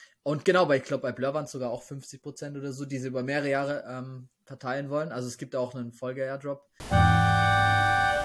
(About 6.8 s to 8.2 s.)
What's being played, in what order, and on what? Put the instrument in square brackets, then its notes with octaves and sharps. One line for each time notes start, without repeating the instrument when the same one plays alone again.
[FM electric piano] E2 G#2 [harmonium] D5 F#5 G5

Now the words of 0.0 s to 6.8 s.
Und genau, bei, ich glaube, bei Blur waren es sogar auch 50% oder so, die sie über mehrere Jahre ähm, verteilen wollen. Also es gibt auch einen Folge-Airdrop.